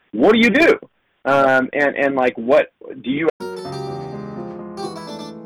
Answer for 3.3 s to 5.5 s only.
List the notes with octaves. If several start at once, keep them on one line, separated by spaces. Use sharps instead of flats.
F#3 A#4
A4
C#2
G4
E2
G#3
F3
G#3
G4
E3 F#4
E4
A3 D4
D4